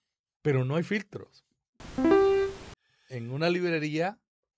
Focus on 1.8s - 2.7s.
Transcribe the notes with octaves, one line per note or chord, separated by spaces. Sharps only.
C4
E4
G4